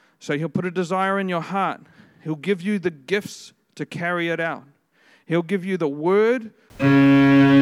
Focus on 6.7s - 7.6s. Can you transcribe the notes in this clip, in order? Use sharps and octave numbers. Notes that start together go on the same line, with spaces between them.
C#3